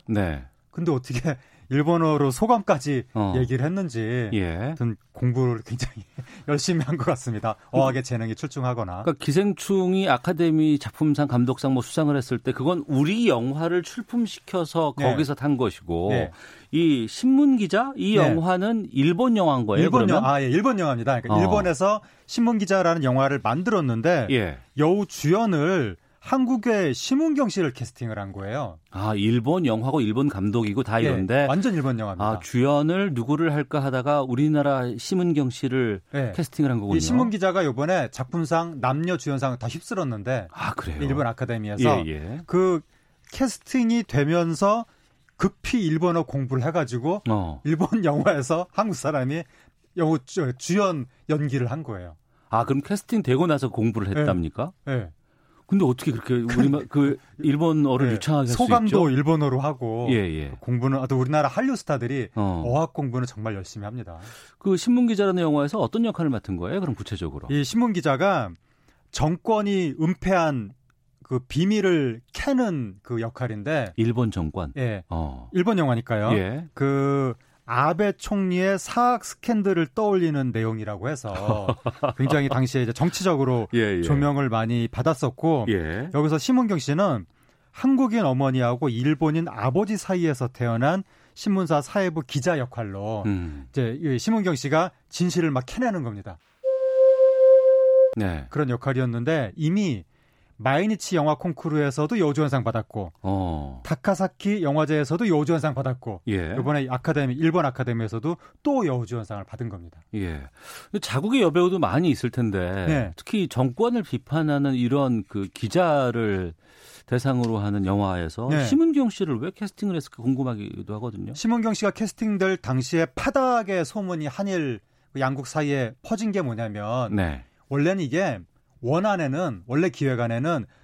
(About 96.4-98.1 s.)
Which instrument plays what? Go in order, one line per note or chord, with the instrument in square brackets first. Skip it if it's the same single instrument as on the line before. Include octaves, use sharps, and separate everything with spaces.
[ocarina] C5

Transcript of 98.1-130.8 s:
네. 그런 역할이었는데 이미 마이니치 영화 콩쿠르에서도 여우주연상 받았고 어. 다카사키 영화제에서도 여우주연상 받았고 예. 이번에 아카데미 일본 아카데미에서도 또 여우주연상을 받은 겁니다. 예. 자국의 여배우도 많이 있을 텐데 네. 특히 정권을 비판하는 이런 그 기자를 대상으로 하는 영화에서 네. 심은경 씨를 왜 캐스팅을 했을까 궁금하기도 하거든요. 심은경 씨가 캐스팅될 당시에 파닥의 소문이 한일 그 양국 사이에 퍼진 게 뭐냐면 네. 원래는 이게 원안에는 원래 기획안에는